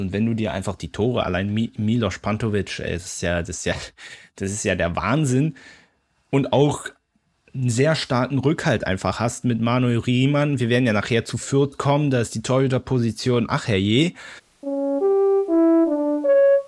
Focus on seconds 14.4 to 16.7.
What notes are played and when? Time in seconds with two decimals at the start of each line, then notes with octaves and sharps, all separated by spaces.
14.64 C#4
15.01 G4
15.49 E4
15.87 D4
16.25 C#5